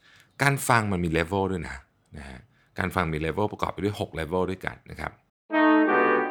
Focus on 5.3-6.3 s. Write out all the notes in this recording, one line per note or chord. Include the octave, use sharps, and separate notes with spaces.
A3 D#4
C#2 D3 G#3 B3 F#4 G4